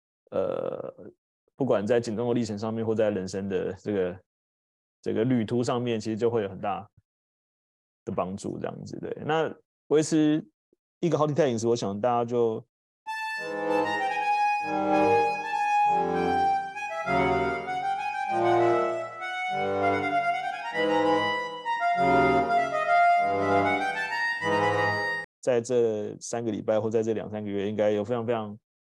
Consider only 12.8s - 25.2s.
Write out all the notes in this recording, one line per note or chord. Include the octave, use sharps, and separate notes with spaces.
A5
G#2 E3 G#3
A5
A#5
G5
G#5
G#5
G#2 D#3 G3
G#5
A5
G#5
F2 D3 G3
G5
G#5
E5
D#2 C#3 F#3 F5
F#5
F5
F#5
G5
G#5
G5
A#2 F3 G#3 G5
F#5
E5
F#5
G2 D3 G3
F5
F#5
F5
F5
F5
F#5
G5
G#5
A#5
G#2 E3 G#3 B5
A#5
B5
A#5
F5
D#2 C#3 F#3 F5
F5
E5
D#5
F5
G2 E3 G#3
E5
F5
F#5
G5
A5
A#5
G#2 E3 G#3 B5
A#5
B5
A#5